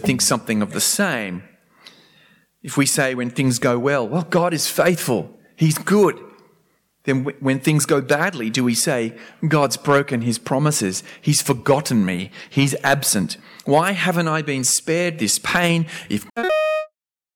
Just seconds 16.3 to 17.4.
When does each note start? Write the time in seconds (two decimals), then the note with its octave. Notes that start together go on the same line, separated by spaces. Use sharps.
16.37 A#3
16.43 F#4
16.49 D#5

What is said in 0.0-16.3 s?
think something of the same. If we say when things go well, well, God is faithful, He's good. Then, when things go badly, do we say, God's broken his promises? He's forgotten me. He's absent. Why haven't I been spared this pain if